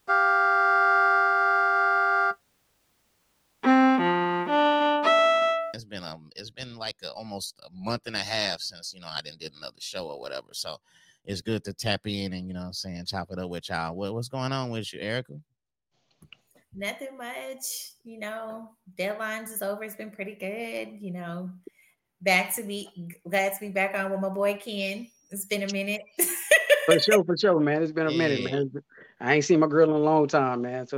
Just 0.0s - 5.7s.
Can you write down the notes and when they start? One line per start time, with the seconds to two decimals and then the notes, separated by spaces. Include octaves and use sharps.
0.08 G4 F5
3.65 C4
4.02 F3
4.50 D4
5.04 E5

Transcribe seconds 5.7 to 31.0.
It's been um it's been like a, almost a month and a half since you know i didn't did another show or whatever. So it's good to tap in and you know what i'm saying chop it up with y'all. What, what's going on with you erica? Nothing much you know deadlines is over. It's been pretty good you know. Back to be glad to be back on with my boy ken it's been a minute for sure, for sure, man. It's been a yeah. minute, man. I ain't seen my girl in a long time, man. So